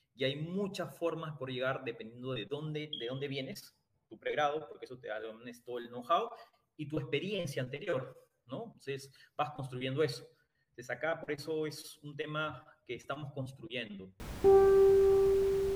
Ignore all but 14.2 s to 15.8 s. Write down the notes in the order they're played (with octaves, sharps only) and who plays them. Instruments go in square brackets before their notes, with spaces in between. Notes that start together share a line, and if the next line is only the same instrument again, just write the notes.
[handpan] G4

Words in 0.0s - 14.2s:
Y hay muchas formas por llegar dependiendo de dónde, de dónde vienes, tu pregrado, porque eso te da todo el know-how, y tu experiencia anterior. ¿no? Entonces vas construyendo eso. Entonces acá por eso es un tema que estamos construyendo.